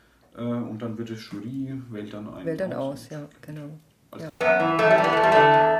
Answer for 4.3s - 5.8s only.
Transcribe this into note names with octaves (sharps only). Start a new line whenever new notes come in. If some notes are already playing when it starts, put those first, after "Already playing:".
F#2 B3
E3
F#2 A3
G3
E3
B3
E2 A3
G3
D3 A3
E2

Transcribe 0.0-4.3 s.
äh, und dann wird die Jury wählt dann ein. Wählt dann aus, aus ja, genau. Also ja.